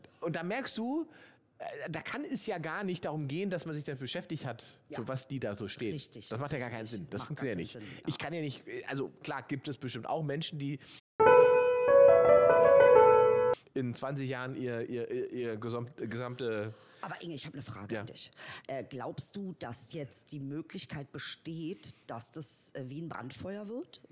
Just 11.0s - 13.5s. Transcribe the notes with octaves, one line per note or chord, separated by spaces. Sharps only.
A4
B4
C#5
E5
E5
D5
B4
C#5
B4
A4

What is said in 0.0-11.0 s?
und da merkst du, da kann es ja gar nicht darum gehen, dass man sich damit beschäftigt hat, Ja. für was die da so stehen. Richtig. Das macht ja gar keinen Sinn. Das Macht funktioniert gar nicht. Sinn, ja. Ich kann ja nicht, also klar gibt es bestimmt auch Menschen, die